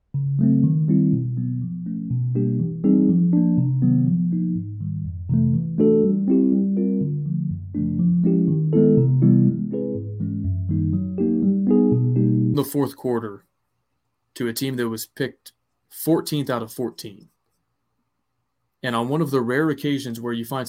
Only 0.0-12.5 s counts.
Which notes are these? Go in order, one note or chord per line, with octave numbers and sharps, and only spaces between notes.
C#3
F#3 A3 C4
D#3
G3 C4 E4
B2
F#3 B3
F3
A3 C#4
B2
G3 A#3 D4 G4
E3
G3 C4 D#4 G#4
F3
A#3 D4
C3
D#3 F#3 B3
F3
A#3 D#4
G#2
D#3 G3
F2
C3 E3 A3
E3
A3 D4 F#4 A4
G3
C4 E4 G4
G3
C4 F4 A#4
D3
F3 A3
F#2
C#3 F3 A3 D4
F3
G#3 C#4 E4 G4
D#3
G#3 B3 E4 A4
C3
E3 G3 B3 E4
G#3
C4 E4 G#4 B4
G#2
E3 G#3 C#4
F#2
D#3 G3 A#3 D#4
F#3
A#3 D#4 G4
G3
B3 D#4 G#4
B2
G3 A#3 D#4 G4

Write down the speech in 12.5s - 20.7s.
the fourth quarter to a team that was picked 14th out of 14. And on one of the rare occasions where you find